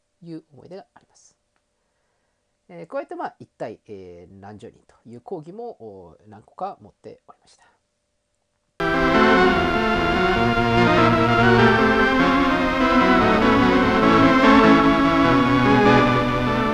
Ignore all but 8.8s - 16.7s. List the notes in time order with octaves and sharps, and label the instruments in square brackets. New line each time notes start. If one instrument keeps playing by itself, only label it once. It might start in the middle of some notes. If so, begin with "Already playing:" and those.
Already playing: [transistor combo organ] E3 G4
C4
A3 F#4
F#3 F#4
F4
E2
A3
E2
F#3
A#2
A#2
F3
D#4
A#2 E4
E4
A#2
F4
A#2
F#4
A3 G4
C4
C4
F3 C#4
C4
D#4
C4
B3 E4
F#3 E4
A2 D#4
B3 C#4
F#3
C4
A2
E3 C#4
C4
A3 C#4
E3 C#4
E3
E3
B2
B2
G#3
B2 D4
B2
B2
A3